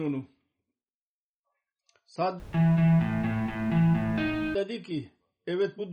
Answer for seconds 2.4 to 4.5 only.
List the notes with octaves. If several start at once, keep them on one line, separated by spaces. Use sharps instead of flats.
E3
E3
A2
A2
A2
E3
A2
D#4